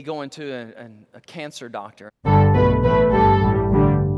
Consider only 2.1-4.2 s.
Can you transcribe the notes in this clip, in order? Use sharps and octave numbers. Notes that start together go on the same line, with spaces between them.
G1 G2 D3 G3 A4
B1 B2 A3 B4
A1 A2 A3 B4
G1 G2 G3 A4
A1 A2 G3
A1 G2 D3 G3